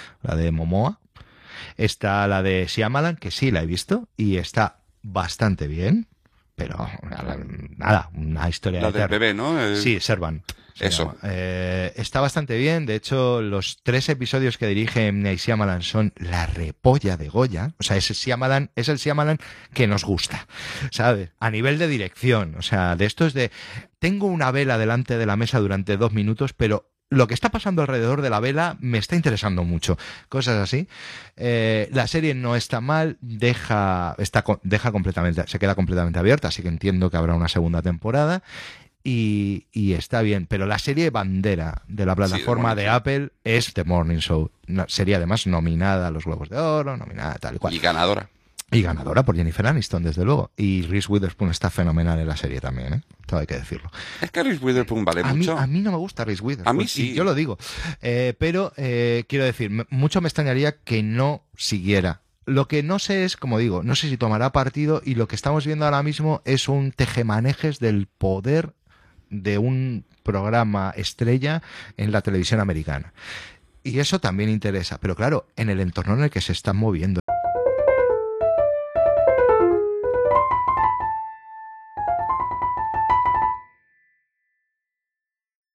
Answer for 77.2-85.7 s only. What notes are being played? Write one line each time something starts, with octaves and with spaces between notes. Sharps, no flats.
F5
F5
B4
C5
D5
C5
B4
A4
E5
D5
E5
D5
E5
C5
B4
A4
F4
G#4
B4
B4
D5
B5
C6
B5
C6
A5
B5
A5
G#5
F5
A5
C6
B5
B5
B5
A5
A5
B5
B5
A5
B5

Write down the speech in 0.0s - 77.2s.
la de Momoa. Está la de Shyamalan, que sí la he visto, y está bastante bien, pero nada, una historia La de del bebé, ¿no? Sí, Servan. se Eso. Eh, está bastante bien. De hecho, los tres episodios que dirige M. Night Shyamalan son la repolla de Goya. O sea, ese Shyamalan es el Shyamalan que nos gusta, ¿sabes? A nivel de dirección. O sea, de esto es de... Tengo una vela delante de la mesa durante dos minutos, pero lo que está pasando alrededor de la vela me está interesando mucho. Cosas así. Eh, la serie no está mal, deja, está, deja completamente, se queda completamente abierta, así que entiendo que habrá una segunda temporada. Y, y está bien, pero la serie bandera de la plataforma de Apple es The Morning Show. Una serie además nominada a los Globos de Oro, nominada tal y cual. Y ganadora. Y ganadora por Jennifer Aniston, desde luego. Y Reese Witherspoon está fenomenal en la serie también, ¿eh? Todo hay que decirlo. Es que Reese Witherspoon vale A mí, mucho. a mí no me gusta Reese Witherspoon. A mí sí. yo lo digo. Eh, pero eh, quiero decir, mucho me extrañaría que no siguiera. Lo que no sé es, como digo, no sé si tomará partido y lo que estamos viendo ahora mismo es un tejemanejes del poder de un programa estrella en la televisión americana. Y eso también interesa, pero claro, en el entorno en el que se están moviendo